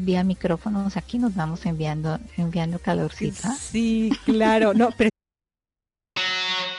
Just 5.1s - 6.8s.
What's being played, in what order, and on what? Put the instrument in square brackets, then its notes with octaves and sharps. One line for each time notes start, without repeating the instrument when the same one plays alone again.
[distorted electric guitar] F#3 F#4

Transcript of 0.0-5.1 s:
vía micrófonos, aquí nos vamos enviando enviando calorcito. Sí, claro, no, pero